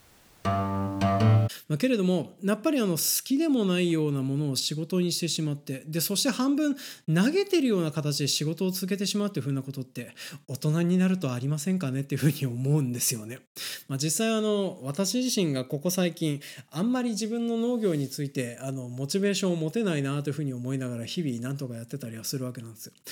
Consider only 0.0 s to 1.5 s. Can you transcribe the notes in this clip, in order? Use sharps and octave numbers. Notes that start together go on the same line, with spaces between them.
G2
G2
A2